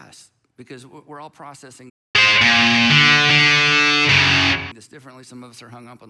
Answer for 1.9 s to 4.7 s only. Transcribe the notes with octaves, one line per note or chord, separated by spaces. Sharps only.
G#3 C5
A#2
D3
D3
F#2 C#3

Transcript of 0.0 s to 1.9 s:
us? Because we're all processing